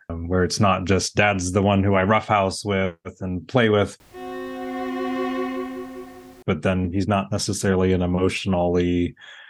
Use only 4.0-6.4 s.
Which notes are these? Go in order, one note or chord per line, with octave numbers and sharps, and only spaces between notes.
C4 F#4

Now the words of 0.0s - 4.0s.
um, where it's not just dad's the one who I roughhouse with and play with,